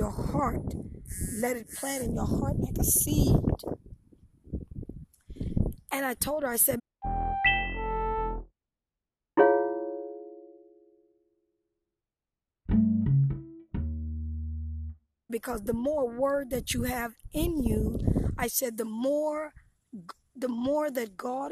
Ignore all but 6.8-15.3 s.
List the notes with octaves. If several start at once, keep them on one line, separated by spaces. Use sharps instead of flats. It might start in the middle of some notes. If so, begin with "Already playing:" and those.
E1 G5
F1 B6 E7 G7
A4
E1
E4 F4 G#4 C#5 F5
G2 A3
C#3
E4
D#2